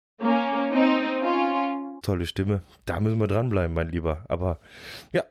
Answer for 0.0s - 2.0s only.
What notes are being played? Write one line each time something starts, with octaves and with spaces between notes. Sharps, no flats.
A#3 C#4
C4 D#4
C#4 F4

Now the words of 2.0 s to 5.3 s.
tolle Stimme. Da müssen wir dranbleiben, mein Lieber. Aber ja,